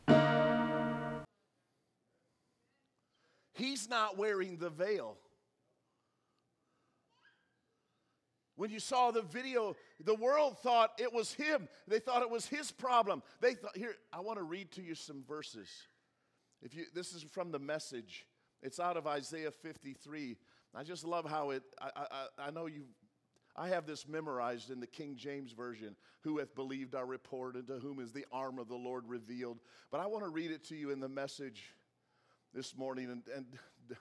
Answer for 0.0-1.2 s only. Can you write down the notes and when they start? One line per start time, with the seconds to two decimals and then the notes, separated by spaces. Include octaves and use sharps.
0.08 D3 A#3 D#4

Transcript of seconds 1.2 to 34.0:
He's not wearing the veil. When you saw the video, the world thought it was him. They thought it was his problem. They thought, here, I want to read to you some verses. If you, this is from the message. It's out of Isaiah 53. I just love how it, I, I, I know you, I have this memorized in the King James Version who hath believed our report, and to whom is the arm of the Lord revealed. But I want to read it to you in the message this morning. And, and